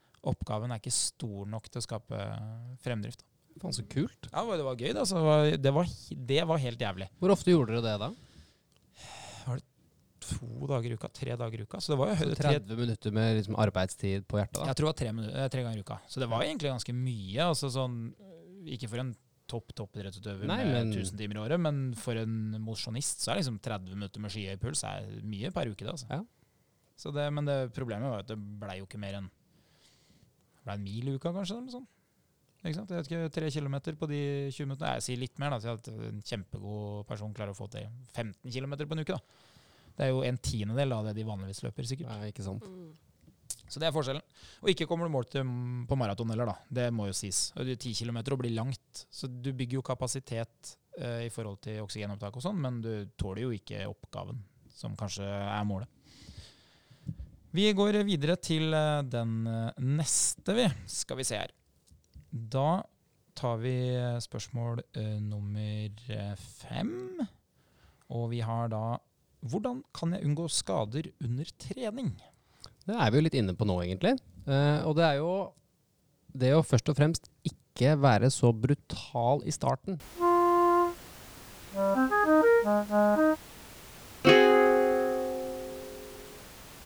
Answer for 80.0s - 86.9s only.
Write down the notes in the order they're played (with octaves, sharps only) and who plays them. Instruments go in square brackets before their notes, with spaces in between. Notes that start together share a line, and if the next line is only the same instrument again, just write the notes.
[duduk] F4
G3
C4
G#4
D#4
A#4
G#3
G#3
D#4
[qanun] C4 F#4 G#4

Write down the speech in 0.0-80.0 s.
oppgaven er ikke stor nok til å skape fremdrift. Faen, så kult. Ja, det var gøy. da. Så det var- det var, det var helt jævlig. Hvor ofte gjorde dere det da? To dager i uka, tre dager i uka. Så det var jo Så høyde tre, 30 minutter med liksom arbeidstid på hjertet? da? Jeg tror det var tre, minu- eh, tre ganger i uka. Så det var egentlig ganske mye. Altså sånn, øh, ikke for en topp toppidrettsutøver med men- 1000 timer i året, men for en mosjonist så er liksom 30 minutter med skyhøy puls er mye per uke. Det, altså. Ja. Så det, men det problemet var at det blei jo ikke mer enn ble en mil i uka, kanskje. Eller sånn. Ikke sant? Jeg vet ikke, Tre kilometer på de 20 minuttene. Jeg sier litt mer, da, så at en kjempegod person klarer å få til 15 kilometer på en uke. da. Det er jo en tiendedel av det de vanligvis løper, sikkert. Nei, ikke sant. Mm. Så det er forskjellen. Og ikke kommer du mål til på maraton heller, da. Det må jo sies. Ti det er 10 km og blir langt. Så du bygger jo kapasitet eh, i forhold til oksygenopptak og sånn, men du tåler jo ikke oppgaven, som kanskje er målet. Vi går videre til eh, den eh, neste, vi. Skal vi se her. Da tar vi eh, spørsmål uh, nummer fem. Og vi har da Hvordan kan jeg unngå skader under trening? Det er vi jo litt inne på nå, egentlig. Eh, og det er jo det å først og fremst ikke være så brutal i starten.